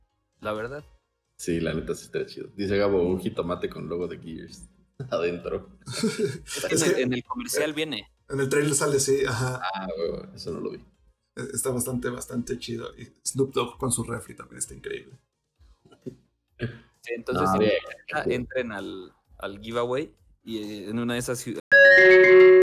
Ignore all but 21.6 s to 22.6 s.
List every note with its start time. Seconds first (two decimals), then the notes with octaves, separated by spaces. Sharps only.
21.72 C#5 G#6
21.85 A#6
21.97 F#4 C7
22.11 C#7
22.24 F#4 C7
22.40 C7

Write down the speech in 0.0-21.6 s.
La verdad. Sí, la neta sí está chido. Dice Gabo, un jitomate con logo de Gears. adentro. en, el, comercial viene. En el trailer sale, sí, ajá. Ah, eso no lo vi. E, está bastante, bastante chido. Y Snoop Dogg con su refri también está increíble. Sí, entonces entren al, al giveaway y en una de esas